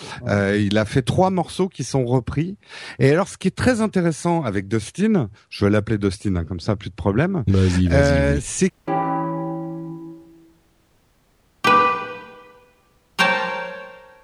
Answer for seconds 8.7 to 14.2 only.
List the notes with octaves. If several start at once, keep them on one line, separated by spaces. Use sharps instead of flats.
E3 C#4 G4
G4 B4
A#4 C5 C#5 G5 A5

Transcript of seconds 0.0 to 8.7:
Euh, il a fait trois morceaux qui sont repris. Et alors, ce qui est très intéressant avec Dustin, je vais l'appeler Dustin, hein, comme ça, plus de problème, euh, c'est